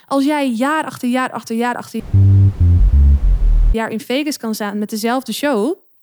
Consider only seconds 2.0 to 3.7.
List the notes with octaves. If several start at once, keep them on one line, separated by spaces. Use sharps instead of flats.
G2
F2
F#1
C#2
F1
D#1